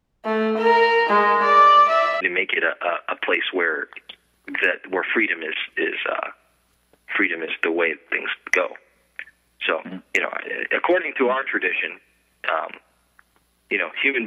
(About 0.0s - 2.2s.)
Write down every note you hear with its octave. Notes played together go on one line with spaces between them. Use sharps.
A3
A#4
G#3
D5
E5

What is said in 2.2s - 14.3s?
to make it a, a, a place where that where freedom is is uh, freedom is the way things go. So, you know, according to our tradition, um, you know, human